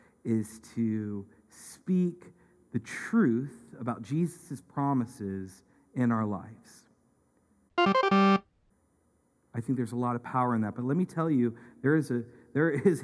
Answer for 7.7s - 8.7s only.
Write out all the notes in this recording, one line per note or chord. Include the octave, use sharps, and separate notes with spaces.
F4
G3
C5
G4
G3